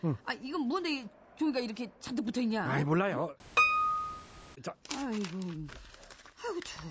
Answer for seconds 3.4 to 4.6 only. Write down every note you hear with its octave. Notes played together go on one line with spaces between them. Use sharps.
D#6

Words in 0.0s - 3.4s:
응. 아, 이건 뭔데 종이가 이렇게 잔뜩 붙어 있냐? 아이 몰라요.